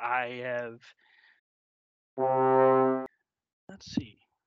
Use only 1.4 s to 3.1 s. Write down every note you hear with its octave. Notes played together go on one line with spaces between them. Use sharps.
C3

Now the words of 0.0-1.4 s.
I have.